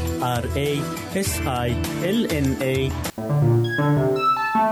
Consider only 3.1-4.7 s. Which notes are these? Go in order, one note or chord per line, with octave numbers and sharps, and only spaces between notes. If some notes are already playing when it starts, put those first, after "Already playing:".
A2
D3
A#2
G#6
D3
C3
E6
A5
A3